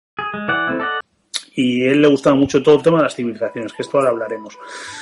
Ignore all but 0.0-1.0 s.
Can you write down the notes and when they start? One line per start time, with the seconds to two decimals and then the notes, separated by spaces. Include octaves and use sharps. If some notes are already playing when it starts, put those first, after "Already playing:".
0.19 G#4
0.34 G#3
0.48 E3 D5 F#5
0.67 A3 C4 E4
0.80 A4 D5 D#5 F#5